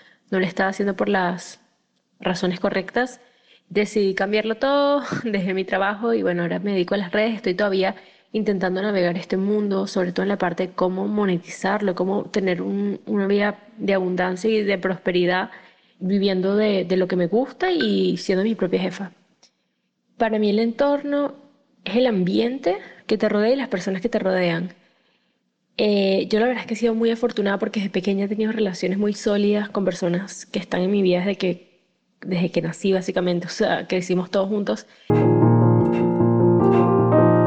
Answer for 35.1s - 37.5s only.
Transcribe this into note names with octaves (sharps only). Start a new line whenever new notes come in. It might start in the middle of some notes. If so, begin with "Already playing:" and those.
Already playing: A#2 D#3 G#4
F3
A#2
F3
A#2
F3
A#2
F3
A#2 G4
F4
F3
G4
A#2
D#4
F3